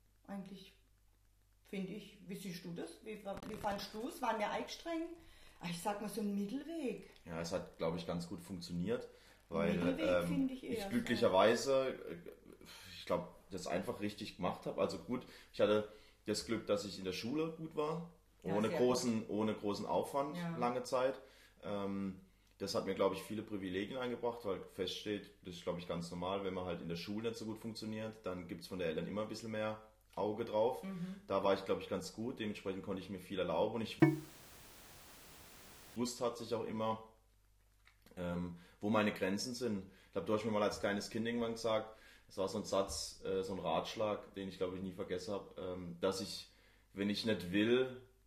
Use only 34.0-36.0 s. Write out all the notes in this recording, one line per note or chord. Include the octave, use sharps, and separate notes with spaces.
D3 D#4 E4 F#4 A6 C#7